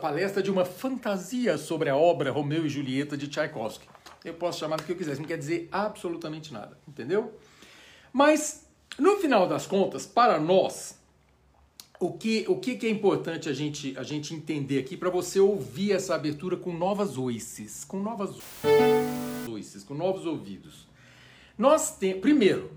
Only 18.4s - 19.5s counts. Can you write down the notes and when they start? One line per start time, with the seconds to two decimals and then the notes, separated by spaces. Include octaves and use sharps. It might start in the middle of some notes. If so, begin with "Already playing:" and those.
18.64 D3 A4
18.79 B3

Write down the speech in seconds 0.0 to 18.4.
palestra de uma fantasia sobre a obra Romeu e Julieta de Tchaikovsky eu posso chamar do que eu quiser, não quer dizer absolutamente nada, entendeu? Mas, no final das contas, para nós, o que, o que é importante a gente, a gente entender aqui para você ouvir essa abertura com novas oices, com novas